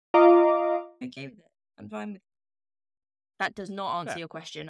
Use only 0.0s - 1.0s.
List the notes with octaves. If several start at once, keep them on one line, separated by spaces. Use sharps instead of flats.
F4 D#5 F5 A#5 D6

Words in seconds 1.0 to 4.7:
okay with it. I'm fine with. It. That does not answer yeah. your question.